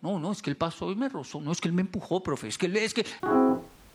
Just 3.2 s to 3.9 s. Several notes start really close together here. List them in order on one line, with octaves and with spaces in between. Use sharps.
F#4 G#4 E4 C4